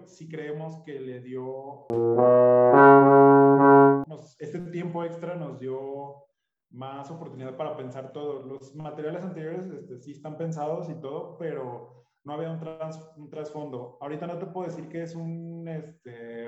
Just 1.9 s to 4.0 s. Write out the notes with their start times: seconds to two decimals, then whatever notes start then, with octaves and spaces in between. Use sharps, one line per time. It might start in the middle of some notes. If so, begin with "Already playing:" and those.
Already playing: A#2
2.16 B2
2.73 C#3
3.02 C#3
3.57 C#3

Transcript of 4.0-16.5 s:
nos, este tiempo extra nos dio más oportunidad para pensar todo. Los materiales anteriores este, sí están pensados y todo, pero no había un, un trasfondo. Ahorita no te puedo decir que es un, este,